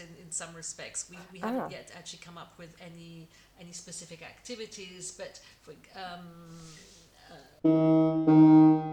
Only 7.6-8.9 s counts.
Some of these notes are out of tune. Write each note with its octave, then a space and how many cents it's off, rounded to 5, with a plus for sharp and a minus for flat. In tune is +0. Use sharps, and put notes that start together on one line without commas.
D#3 +45
D#3 +10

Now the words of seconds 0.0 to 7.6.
in, in some respects. We, we haven't ah. yet actually come up with any any specific activities, but for um, uh,